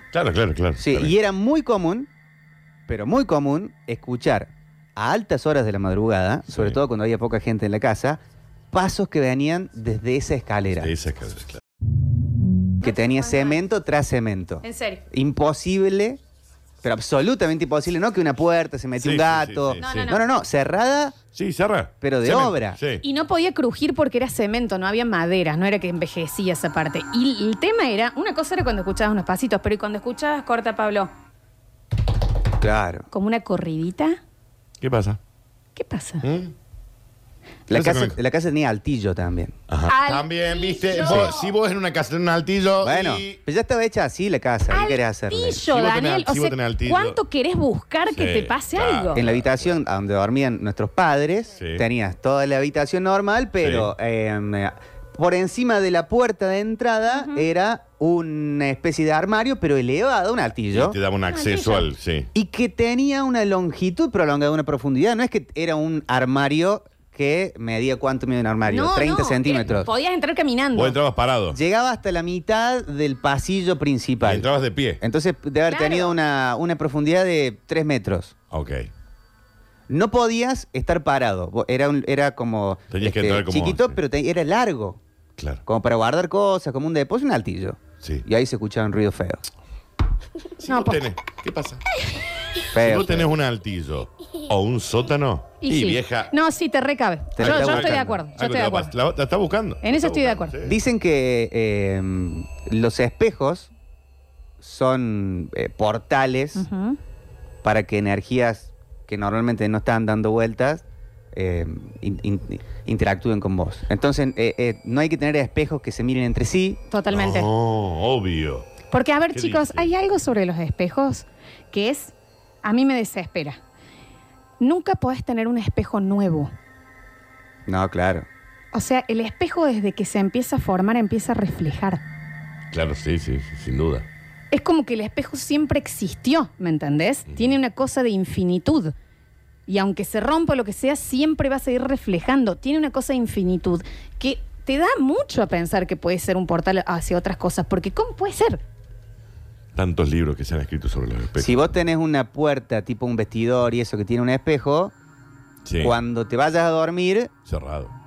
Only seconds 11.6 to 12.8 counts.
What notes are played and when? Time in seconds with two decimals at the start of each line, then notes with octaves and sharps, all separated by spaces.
11.81 F2 A2 C#3 A3
12.01 A#2 A#3
12.17 C4
12.21 A#2 A#3
12.40 F#2 F#3